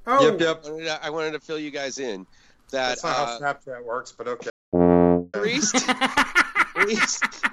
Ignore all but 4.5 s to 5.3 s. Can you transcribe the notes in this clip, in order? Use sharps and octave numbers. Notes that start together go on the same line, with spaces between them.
F2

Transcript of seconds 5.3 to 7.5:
priest, priest,